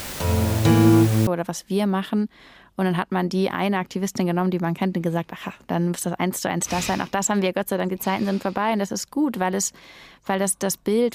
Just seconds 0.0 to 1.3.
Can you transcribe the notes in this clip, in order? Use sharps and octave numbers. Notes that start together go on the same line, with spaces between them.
F2 A2
E3 A#3